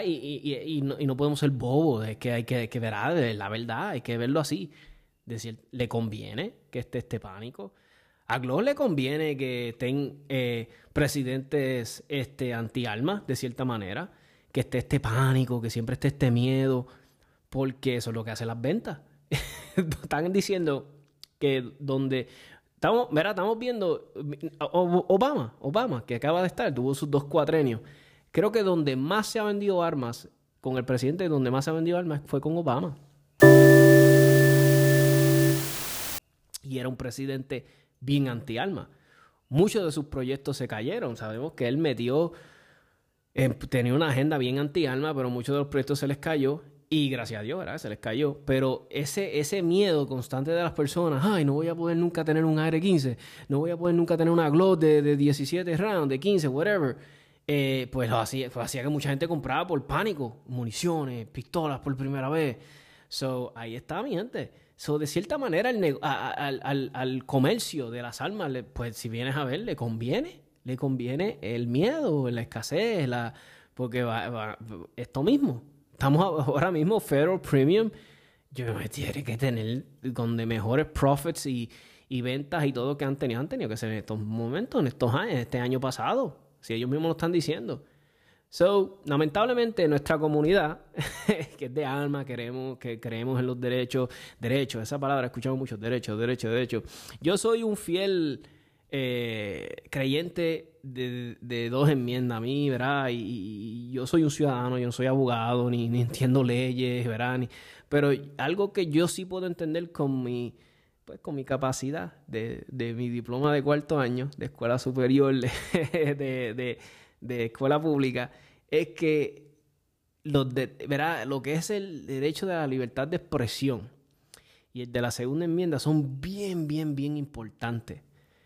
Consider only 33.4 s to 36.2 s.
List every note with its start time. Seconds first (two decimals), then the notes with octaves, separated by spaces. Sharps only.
33.42 C#3 E4 G4 D5 A6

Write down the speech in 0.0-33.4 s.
Y, no, podemos ser bobos, es que hay que, que ver la verdad, hay que verlo así. le conviene que esté este pánico a Glock le conviene que estén eh, presidentes este, anti-alma, de cierta manera, que esté este pánico, que siempre esté este miedo, porque eso es lo que hace las ventas. Están diciendo que donde estamos, verá, estamos viendo Obama, Obama, que acaba de estar, tuvo sus dos cuatrenios. Creo que donde más se ha vendido armas con el presidente, donde más se ha vendido armas fue con Obama.